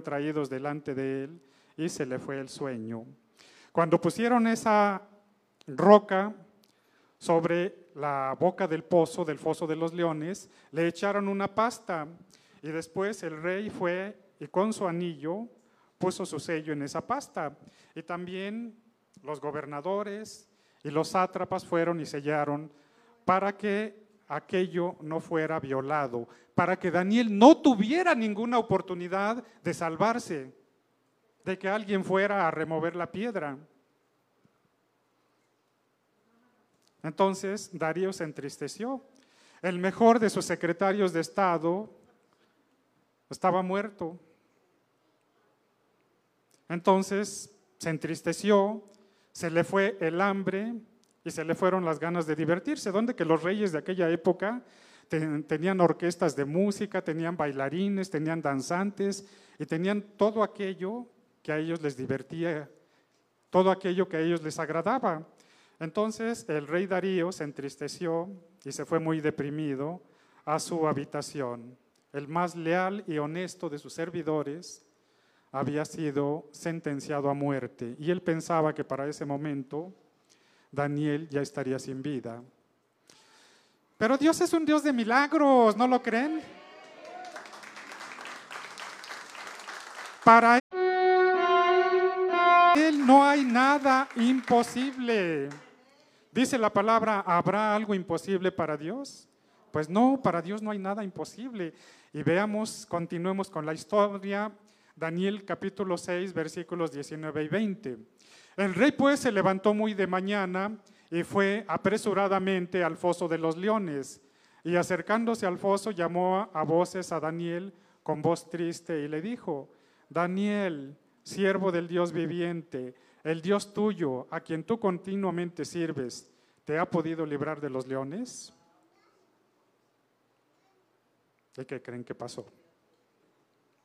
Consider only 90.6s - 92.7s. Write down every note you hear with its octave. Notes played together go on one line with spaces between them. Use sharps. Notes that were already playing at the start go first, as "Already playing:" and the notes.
F#4
F4
F#4
F4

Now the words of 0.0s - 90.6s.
traídos delante de él, y se le fue el sueño. Cuando pusieron esa roca sobre la boca del pozo, del foso de los leones, le echaron una pasta y después el rey fue y con su anillo puso su sello en esa pasta. Y también los gobernadores y los sátrapas fueron y sellaron para que aquello no fuera violado, para que Daniel no tuviera ninguna oportunidad de salvarse, de que alguien fuera a remover la piedra. Entonces Darío se entristeció. El mejor de sus secretarios de Estado estaba muerto. Entonces se entristeció, se le fue el hambre y se le fueron las ganas de divertirse. Donde que los reyes de aquella época tenían orquestas de música, tenían bailarines, tenían danzantes y tenían todo aquello que a ellos les divertía, todo aquello que a ellos les agradaba. Entonces el rey Darío se entristeció y se fue muy deprimido a su habitación. El más leal y honesto de sus servidores había sido sentenciado a muerte y él pensaba que para ese momento Daniel ya estaría sin vida. Pero Dios es un Dios de milagros, ¿no lo creen? Para